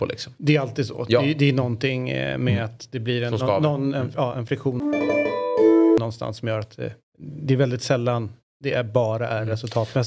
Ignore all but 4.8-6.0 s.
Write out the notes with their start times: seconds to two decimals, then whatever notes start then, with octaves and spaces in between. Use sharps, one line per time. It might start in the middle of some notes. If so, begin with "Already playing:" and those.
Already playing: D4
4.93 D5
5.01 B4
5.09 D5
5.25 B4
5.57 E4 A4